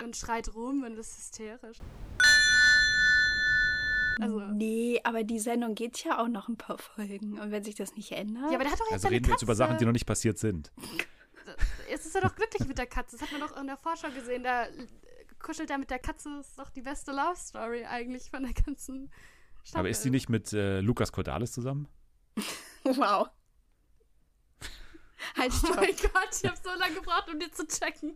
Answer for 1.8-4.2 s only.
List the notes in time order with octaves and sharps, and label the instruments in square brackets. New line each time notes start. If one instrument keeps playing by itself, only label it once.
[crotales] F#6 A6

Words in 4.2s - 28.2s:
Also, Nee, aber die Sendung geht ja auch noch ein paar Folgen. Und wenn sich das nicht ändert. ja, aber der hat doch jetzt Also reden wir jetzt über Katze. Sachen, die noch nicht passiert sind. Jetzt ist er doch glücklich mit der Katze. Das hat man doch in der Vorschau gesehen. Da äh, kuschelt er mit der Katze. Das ist doch die beste Love Story eigentlich von der ganzen Staffel. Aber ist sie nicht mit äh, Lukas Cordalis zusammen? wow. Halt, Oh mein Gott, ich habe so lange gebraucht, um dir zu checken.